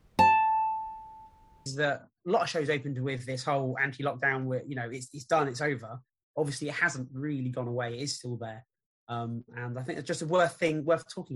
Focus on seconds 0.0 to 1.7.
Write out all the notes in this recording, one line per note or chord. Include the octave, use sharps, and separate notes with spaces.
A5